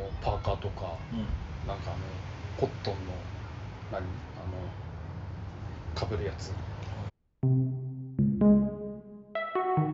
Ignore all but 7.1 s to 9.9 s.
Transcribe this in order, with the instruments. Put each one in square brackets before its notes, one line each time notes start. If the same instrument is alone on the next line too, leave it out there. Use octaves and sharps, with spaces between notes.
[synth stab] C3
C#2
G#3
E5
F#4
D#3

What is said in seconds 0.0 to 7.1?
パーカーとか。うん。うんなんかあのコットンの何？あのかぶるやつ。